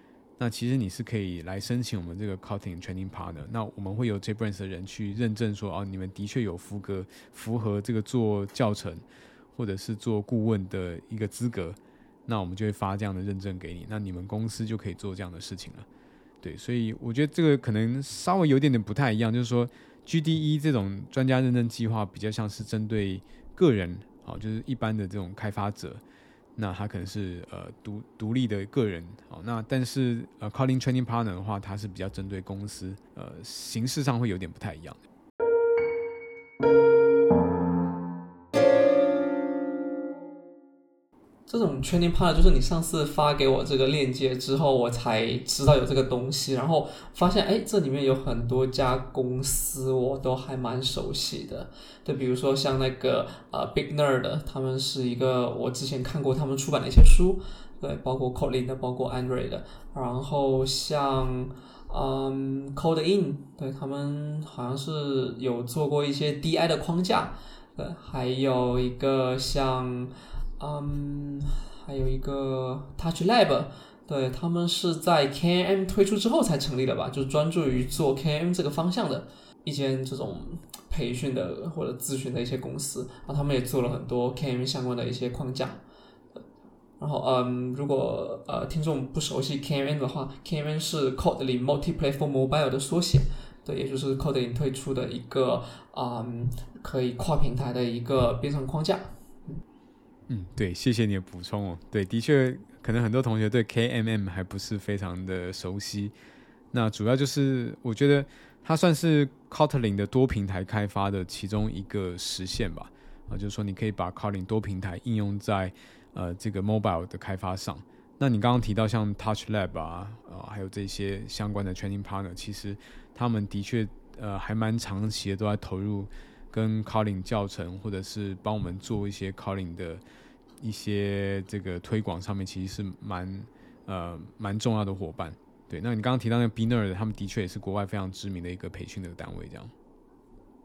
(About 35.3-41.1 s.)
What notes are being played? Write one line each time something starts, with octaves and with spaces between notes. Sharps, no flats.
A#4
C#7
C#3 A#4
F2
F3 C#4 D4